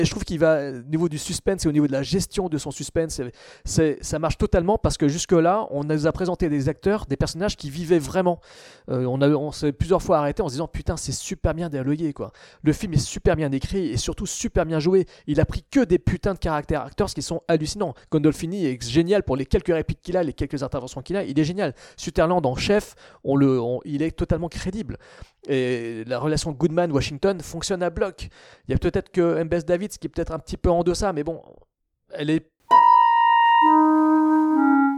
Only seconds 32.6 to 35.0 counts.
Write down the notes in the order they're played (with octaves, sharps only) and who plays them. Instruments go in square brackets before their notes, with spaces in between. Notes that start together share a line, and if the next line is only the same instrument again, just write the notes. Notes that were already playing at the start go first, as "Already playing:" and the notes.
[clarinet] A#5 [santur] B5
[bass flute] D#4
[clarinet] C#4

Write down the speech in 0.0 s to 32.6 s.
je trouve qu'il va au niveau du suspense et au niveau de la gestion de son suspense, ça marche totalement parce que jusque là, on nous a présenté des acteurs, des personnages qui vivaient vraiment. Euh, on s'est plusieurs fois arrêté en se disant putain c'est super bien dialogué quoi. Le film est super bien écrit et surtout super bien joué. Il a pris que des putains de caractères acteurs qui sont hallucinants. Gondolfini est génial pour les quelques répliques qu'il a, les quelques interventions qu'il a. Il est génial. Sutherland en chef, il est totalement crédible. Et la relation Goodman-Washington fonctionne à bloc. Il y a peut-être que Mbes Davids qui est peut-être un petit peu en deçà, mais bon, elle est